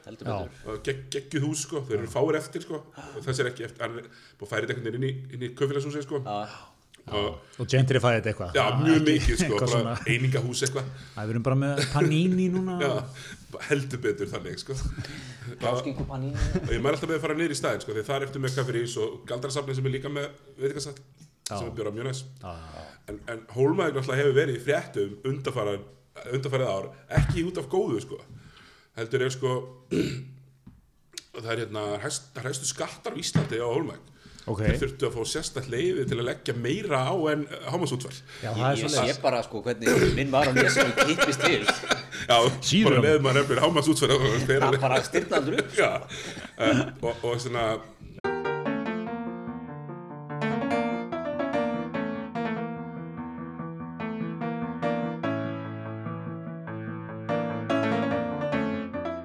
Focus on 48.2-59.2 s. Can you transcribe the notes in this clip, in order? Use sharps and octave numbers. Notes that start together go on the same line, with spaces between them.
E2 G4 A#4
D3 G4 A#4
E2 A3 C#4
F3 A3
E2 A#3
F3
E2
D3
F3
D3
D3
A3
E2 A#3
C#4
E2 A#3 D4
F3
E2 E4
D4
E2
C#4 E4
E2 A#3 D4
E3
E2 A3 C#4
E2
E3 A#3
A3
E3 A#3
E2
E3
E2
E3
E3
E2
E2 A3
E3
E3 A#3
E2
E3 A#3 D4
E3
A2 C#4 E4
E3
A2
A2
E3
E3
E3
A2
E3
A2
E3 A#3 D4
A2
A2 C#4 E4
A3
E3 A#3
C#4
F2 A#3 D4
D3
D4
F2 A3 C#4
F2
F2 D4
E4